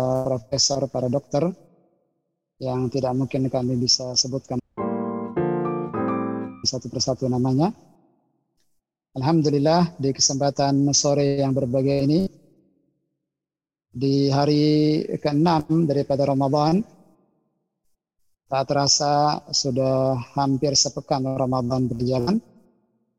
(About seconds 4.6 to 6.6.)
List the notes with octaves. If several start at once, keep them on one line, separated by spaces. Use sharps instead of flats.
A2 G3 A#3 C6
D3 F3 A#3
D6
A2 G3 C4 D#6
D6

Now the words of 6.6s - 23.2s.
satu persatu namanya. Alhamdulillah di kesempatan sore yang berbahagia ini di hari ke-6 daripada Ramadan tak terasa sudah hampir sepekan Ramadan berjalan